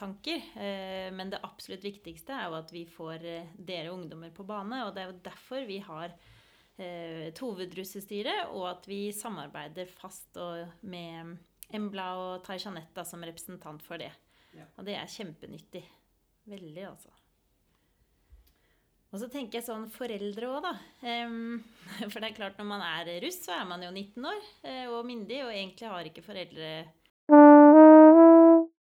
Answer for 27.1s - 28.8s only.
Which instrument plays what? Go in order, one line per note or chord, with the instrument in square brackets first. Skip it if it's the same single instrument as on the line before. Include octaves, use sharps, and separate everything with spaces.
[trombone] D4
D#4
E4